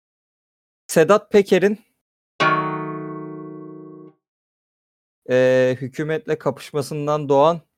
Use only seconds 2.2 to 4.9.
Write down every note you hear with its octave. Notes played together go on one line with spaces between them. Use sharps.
D#3 F#3 A3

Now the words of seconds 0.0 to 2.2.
Sedat Peker'in